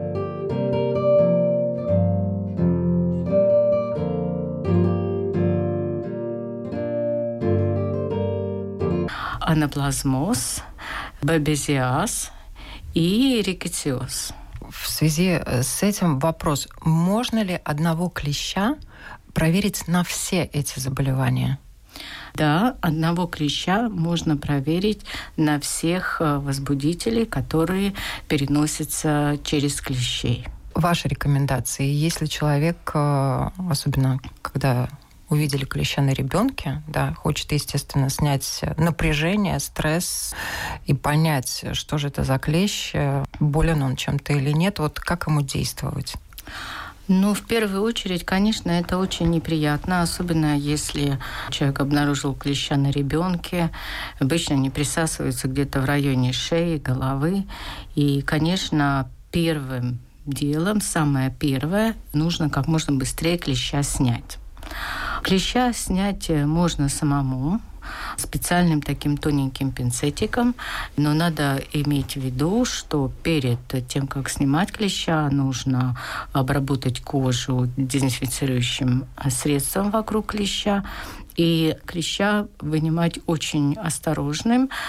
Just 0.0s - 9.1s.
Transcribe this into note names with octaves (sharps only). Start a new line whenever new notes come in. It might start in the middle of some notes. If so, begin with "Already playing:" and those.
Already playing: G2 D3 F3 A#3
G4
C3 G3 A#3 A#4
A#4
D5
C3 F3 A#3
D5
G2 F3 A#3 F5
F2 C3 F3
A#2 G3 A#3 D5
D5
D5
F2 D3 F3 A#3 A#4
G2 F3 A#3 G4
F4
G4
G2 D3 F3 A#3 F4
A#2 G3 A#3
C4
A#2 A#3 D4
G2 D3 A#3 F4
F4
G4
C5
G2 G3 A#3 A#4
F2 D3 A#3 G4
F4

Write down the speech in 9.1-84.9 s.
анаплазмоз, бабезиаз и рикетиоз. В связи с этим вопрос, можно ли одного клеща проверить на все эти заболевания? Да, одного клеща можно проверить на всех э, возбудителей, которые переносятся через клещей. Ваши рекомендации, если человек, э, особенно когда увидели клеща на ребенке, да, хочет, естественно, снять напряжение, стресс и понять, что же это за клещ, болен он чем-то или нет, вот как ему действовать? Ну, в первую очередь, конечно, это очень неприятно, особенно если человек обнаружил клеща на ребенке. Обычно они присасываются где-то в районе шеи, головы. И, конечно, первым делом, самое первое, нужно как можно быстрее клеща снять. Клеща снять можно самому, специальным таким тоненьким пинцетиком, но надо иметь в виду, что перед тем, как снимать клеща, нужно обработать кожу дезинфицирующим средством вокруг клеща и клеща вынимать очень осторожным,